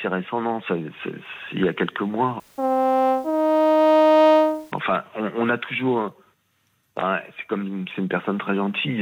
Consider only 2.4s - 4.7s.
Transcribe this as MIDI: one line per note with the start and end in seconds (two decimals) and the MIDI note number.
2.59 3.20 60
3.26 4.65 63